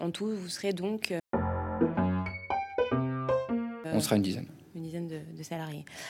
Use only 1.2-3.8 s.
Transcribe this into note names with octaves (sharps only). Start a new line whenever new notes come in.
F1
E3
F#2
C#7
G5
B4
C3
C5
A#3